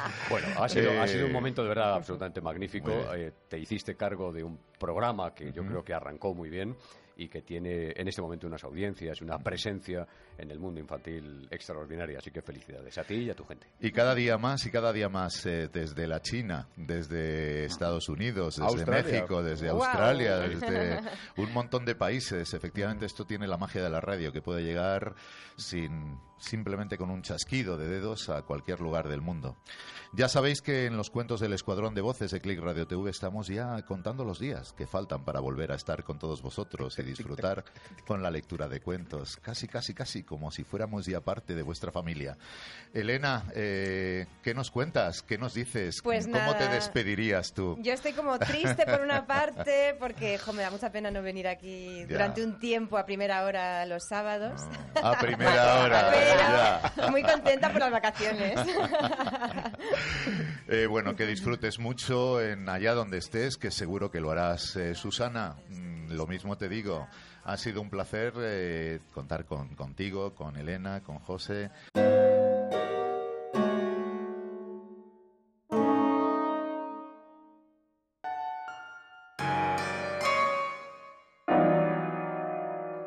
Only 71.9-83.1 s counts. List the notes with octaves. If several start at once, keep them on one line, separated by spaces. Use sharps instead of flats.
G#2 B3 C5 C#5 E5
G4 A#4 C#5 D#5 F#5
G#3 A3 F#4 G4 C#5
A3 C#4 D#4
F#5 A5
F6
C#2 F#2 D#3 G#5
D5
C#5 D#5 C6
E3 F#3 G3 B3 D#4 F4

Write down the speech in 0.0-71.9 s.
Bueno, ha sido, ha sido un Eh, momento de verdad absolutamente magnífico. Eh, te hiciste cargo de un programa que yo creo que arrancó muy bien y que tiene en este momento unas audiencias, una presencia en el mundo infantil extraordinaria. Así que felicidades a ti y a tu gente. Y cada día más y cada día más eh, desde la China, desde Estados Unidos, desde Australia. México, desde. Australia, desde un montón de países. Efectivamente, esto tiene la magia de la radio que puede llegar sin simplemente con un chasquido de dedos a cualquier lugar del mundo. Ya sabéis que en los cuentos del Escuadrón de Voces de Click Radio TV estamos ya contando los días que faltan para volver a estar con todos vosotros y disfrutar con la lectura de cuentos, casi, casi, casi como si fuéramos ya parte de vuestra familia. Elena, eh, ¿qué nos cuentas? ¿Qué nos dices? Pues ¿Cómo nada. te despedirías tú? Yo estoy como triste por una parte porque jo, me da mucha pena no venir aquí Ya. durante un tiempo a primera hora los sábados. A primera hora, ya. muy contenta por las vacaciones. Eh, bueno, que disfrutes mucho en allá donde estés, que seguro que lo harás. Eh, Susana, mm, lo mismo te digo. Ha sido un placer eh, contar con, contigo, con Elena, con José eh,